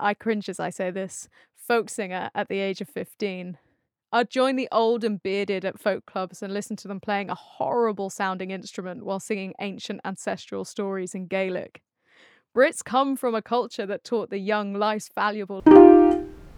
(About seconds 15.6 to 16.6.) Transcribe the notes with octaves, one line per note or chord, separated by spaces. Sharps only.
D#4 F4 G4